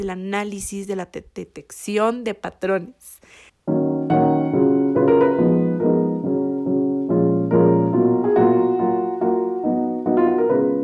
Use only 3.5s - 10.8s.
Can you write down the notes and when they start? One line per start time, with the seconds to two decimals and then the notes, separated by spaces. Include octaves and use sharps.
3.67 D#3 F#3 A#3 C#4
4.10 D#3 F#3 A#3 C#4 F#5
4.53 C#3 F#3 C#4 F4
4.95 C#3 F#3 C#4 F4 B4
5.08 A#4
5.21 B4
5.38 F3 G#3 B3 D#4
5.80 F3 G#3 B3 D#4 A#4
6.23 C#3 F#3 C#4
6.66 C#3 F#3 C#4
7.08 A#2 F3 G#3 C#4 F4
7.51 A#2 F3 G#3 C#4 F4 A#4
7.93 B2 F#3 A#3 F4
8.24 G#4
8.36 B2 F#3 A#3 F4 F#4
8.79 F#3 A#3 F4
9.21 F#3 A#3 F4 F#4
9.63 F#3 B3 D#4
10.06 F#3 B3 D#4 F#4
10.17 F4
10.27 F#4
10.38 A#4
10.49 C#3 G#3 B3 F4 B4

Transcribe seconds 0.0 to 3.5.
del análisis de la detección de patrones,